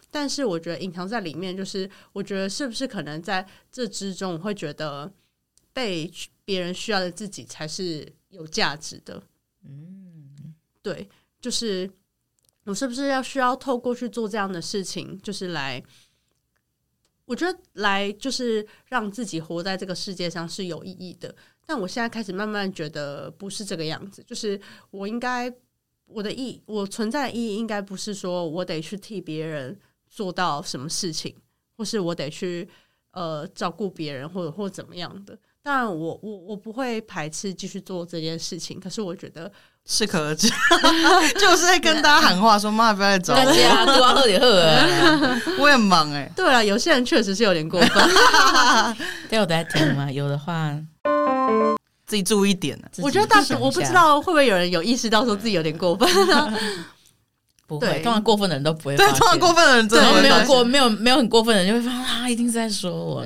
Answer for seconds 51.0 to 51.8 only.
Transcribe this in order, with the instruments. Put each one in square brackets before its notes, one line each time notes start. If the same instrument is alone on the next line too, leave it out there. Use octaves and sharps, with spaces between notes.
[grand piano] D4 [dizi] C6
[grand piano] C4
A3
D4